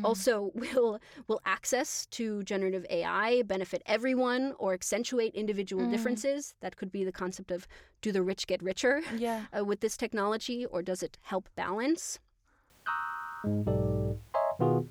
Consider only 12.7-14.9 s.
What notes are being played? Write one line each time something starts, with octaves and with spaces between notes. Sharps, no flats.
A#5 C#6 D#6 E6 F#6 G6
G#2 G#3
B1 G#2 D#4 G4 A4 D5
C#5 D#5 E5 G#5 A#5 C6
B2 D#3 B3 F4 F#4 G#4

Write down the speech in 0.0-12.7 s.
Also, will will access to generative AI benefit everyone or accentuate individual mm. differences? That could be the concept of do the rich get richer yeah. uh, with this technology, or does it help balance?